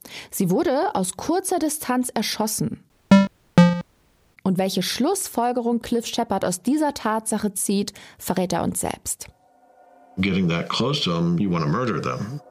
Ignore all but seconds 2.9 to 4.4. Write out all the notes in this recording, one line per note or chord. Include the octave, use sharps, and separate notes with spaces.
G3
F3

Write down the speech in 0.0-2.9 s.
Sie wurde aus kurzer Distanz erschossen.